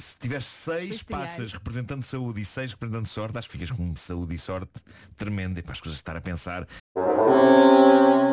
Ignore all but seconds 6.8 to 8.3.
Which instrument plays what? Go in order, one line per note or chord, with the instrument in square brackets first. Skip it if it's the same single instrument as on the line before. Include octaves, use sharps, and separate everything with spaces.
[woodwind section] F#2
G#2
A2
[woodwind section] C3 [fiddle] C#4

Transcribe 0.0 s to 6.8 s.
Se tiveres seis passas representando saúde e seis representando sorte, acho que ficas com saúde e sorte tremenda. E para as coisas estar a pensar.